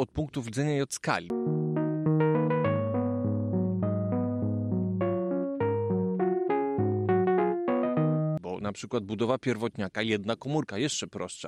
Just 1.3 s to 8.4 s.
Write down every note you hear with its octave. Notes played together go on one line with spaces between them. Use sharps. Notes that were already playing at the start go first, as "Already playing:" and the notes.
Already playing: A#3 F#4
D#3
D#4
D#3
A#4
A#3 B4
B4
G#2 C#5
B3
G#2
F#3
G#2 D#5
B3
G#2
F#3
F4 C#5
C#4
G#2 A#4
F#3
F4 F#4
C#4 G#4
G#2 F#4
F#3 F#4
F#4
F4 G#4
B3 C#5
D#5
D#3 D#5